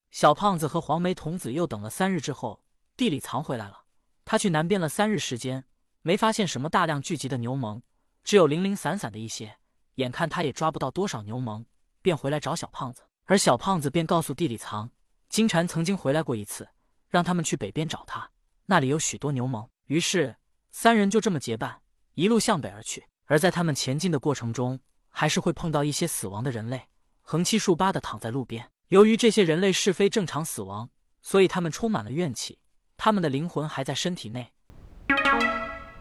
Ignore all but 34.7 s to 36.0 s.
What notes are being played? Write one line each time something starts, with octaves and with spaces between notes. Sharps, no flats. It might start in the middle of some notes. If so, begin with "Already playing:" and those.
C#4
D#5
C#4
A#3
E5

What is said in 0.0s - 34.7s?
小胖子和黄眉童子又等了三日之后，地里藏回来了。他去南边了三日时间，没发现什么大量聚集的牛虻，只有零零散散的一些。眼看他也抓不到多少牛虻，便回来找小胖子。而小胖子便告诉地里藏金蝉曾经回来过一次，让他们去北边找他，那里有许多牛虻。于是三人就这么结伴，一路向北而去。而在他们前进的过程中，还是会碰到一些死亡的人类，横七竖八的躺在路边。由于这些人类是非正常死亡，所以他们充满了怨气。他们的灵魂还在身体内，